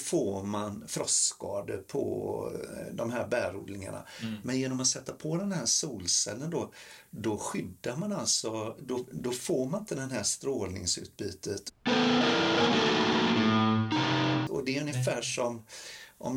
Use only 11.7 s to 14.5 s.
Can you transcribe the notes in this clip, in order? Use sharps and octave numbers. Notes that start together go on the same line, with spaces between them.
B3 A4 B4 C5
E4 A4 A#4 C5 D5 D#5
A#3 B3 A#4 C#5 G#5
A3 A#3 D#4 F#4 G#4 A4
A2
C3 D#4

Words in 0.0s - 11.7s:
får man frostskador på eh, de här bärodlingarna. Men genom att sätta på den här solcellen då, då skyddar man alltså, då, då får man inte den här strålningsutbytet.